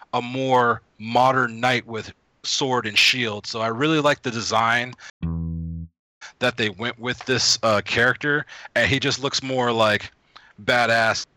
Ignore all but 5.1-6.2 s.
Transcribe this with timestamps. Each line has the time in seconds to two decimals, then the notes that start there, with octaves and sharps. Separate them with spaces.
5.23 E2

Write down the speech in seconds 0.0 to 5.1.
a more modern knight with sword and shield. So I really like the design